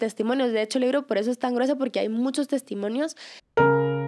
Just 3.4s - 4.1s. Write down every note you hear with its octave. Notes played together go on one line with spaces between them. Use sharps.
C#3 A#4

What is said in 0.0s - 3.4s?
testimonios, de hecho el libro por eso es tan grueso, porque hay muchos testimonios